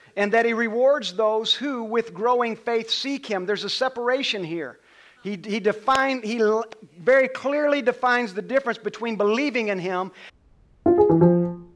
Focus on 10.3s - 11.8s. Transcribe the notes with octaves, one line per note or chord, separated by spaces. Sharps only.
F4
G#4
E3
F3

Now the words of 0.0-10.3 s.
and that he rewards those who, with growing faith, seek him. There's a separation here. He, he, defined, he very clearly defines the difference between believing in him